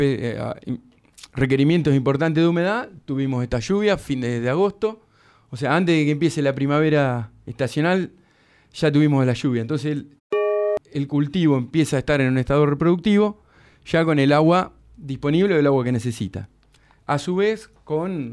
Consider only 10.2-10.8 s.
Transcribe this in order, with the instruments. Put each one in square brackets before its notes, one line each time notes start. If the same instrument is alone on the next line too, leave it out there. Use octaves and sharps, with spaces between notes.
[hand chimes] G#4 [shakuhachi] D#5